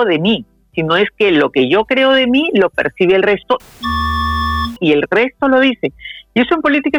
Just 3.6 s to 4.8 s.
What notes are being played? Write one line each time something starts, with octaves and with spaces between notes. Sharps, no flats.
D#2 C#6 D6 A6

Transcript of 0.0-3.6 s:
de mí, sino es que lo que yo creo de mí lo percibe el resto